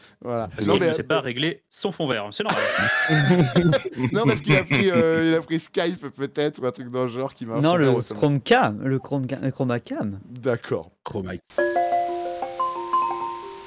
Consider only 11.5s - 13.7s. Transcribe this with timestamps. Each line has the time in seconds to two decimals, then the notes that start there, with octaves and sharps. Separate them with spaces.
11.58 F4 D5
11.75 C5 F5
11.92 C5 F5
12.09 F4
12.25 C5
12.42 C5 G5
12.58 C5 C6
12.76 F4 A#5
12.92 F4 C6
13.02 A#5
13.09 F4 G5
13.21 A#5
13.27 F4
13.43 G4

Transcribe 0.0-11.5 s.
Voilà. Parce Non, mais- ne sait pas régler son fond vert, c'est normal. non, parce qu'il a pris, euh, il a pris Skype peut-être ou un truc dans le genre qui m'a. Non, le. Chromecam, le Chrome, le Chromacam. D'accord. Chroma.